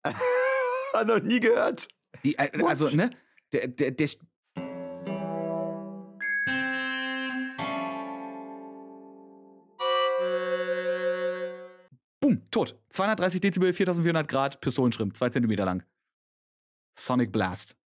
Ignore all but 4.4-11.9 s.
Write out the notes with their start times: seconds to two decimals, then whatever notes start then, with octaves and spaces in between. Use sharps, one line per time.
4.57 F2 C#5
5.07 E3 G3
6.21 G#6 C7 C#7
6.47 C4 G6 E7
7.58 F3 G3 A3 C#4
9.80 F#4 C5 B5 D6
10.20 F#3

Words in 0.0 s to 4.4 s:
Hat noch nie gehört. Die, äh, also, ne? Der, der, der,